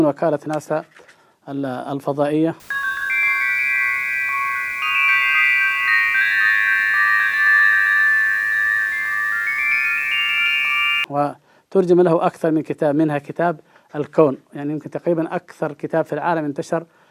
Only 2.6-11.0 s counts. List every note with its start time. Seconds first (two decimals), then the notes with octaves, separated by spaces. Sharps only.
2.70 C#6 G#6
2.83 G6
2.97 F#6 G#6
3.10 C7 D7
3.23 C#6 C7
3.40 B6 C#7
3.49 F#6
3.59 C#7 D#7
3.76 C#6
4.03 F#6
4.29 C#6
4.55 F#6
4.82 D#6 D#7 F7
4.95 D7 E7
5.08 G6 B6 C#7
5.22 C7
5.34 D#6 C7
5.61 G6
5.87 D#6 A#6
6.14 G6
6.21 G#6
6.31 A6
6.40 D#6 A#6
6.67 G6
6.94 D6 A#6
7.08 A#6
7.20 G6 G#6
7.34 A6
7.47 D6 A6
7.59 G#6
7.73 G6 G#6
7.86 G#6
7.99 D6 G#6
8.27 G6
8.52 D6 G#6
8.66 A#6
8.78 G6
8.92 C7
9.05 D6
9.32 F6
9.47 C#7
9.58 D6 C7 D7
9.71 C#7 D#7
9.84 F6 C#7 D#7
9.98 D7 E7
10.12 D6 D#7 F7
10.29 D7 E7
10.38 F6
10.46 D#7 F7
10.65 D6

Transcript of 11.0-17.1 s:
وترجم له أكثر من كتاب منها كتاب الكون. يعني يمكن تقريبا أكثر كتاب في العالم انتشر